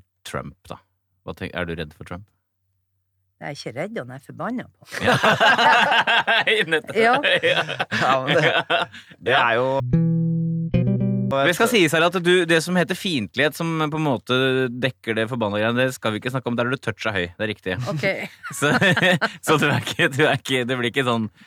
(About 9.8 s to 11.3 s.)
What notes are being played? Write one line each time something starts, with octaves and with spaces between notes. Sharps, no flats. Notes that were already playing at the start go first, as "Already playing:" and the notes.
Already playing: B2
E3
B2 F3
G3
G3